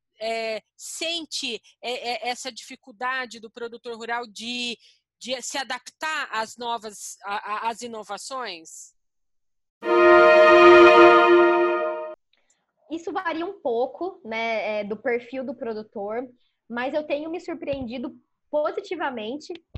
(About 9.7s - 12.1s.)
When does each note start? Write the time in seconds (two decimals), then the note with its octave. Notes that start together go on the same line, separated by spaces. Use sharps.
9.85 F4 A#4 D#5